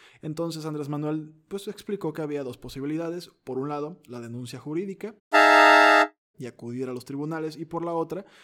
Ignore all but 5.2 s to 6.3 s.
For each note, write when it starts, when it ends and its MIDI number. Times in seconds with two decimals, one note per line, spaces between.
5.33 6.02 63
5.33 6.02 68
5.33 6.02 76
5.33 6.02 77
5.33 6.02 81
5.33 6.02 82